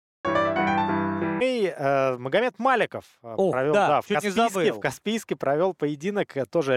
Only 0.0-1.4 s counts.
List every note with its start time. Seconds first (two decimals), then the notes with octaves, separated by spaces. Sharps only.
0.25 G2 E3 G3 C#5
0.35 D5
0.45 E5
0.56 G2 E3 G3 F#5
0.67 G5
0.78 A5
0.88 G2 E3 G3
1.21 E3 G3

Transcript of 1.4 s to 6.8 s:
Э, Магомед Маликов э, О, провел да, да, в, Каспийске, в Каспийске провел поединок, тоже